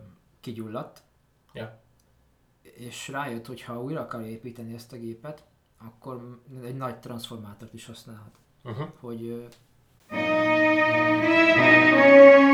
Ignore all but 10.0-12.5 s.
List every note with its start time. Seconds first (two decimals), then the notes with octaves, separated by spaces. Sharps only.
10.13 A#2 D#4 D#5
10.86 A#2
11.23 E4 E5
11.59 B2 D#4 D#5
11.95 C#4 C#5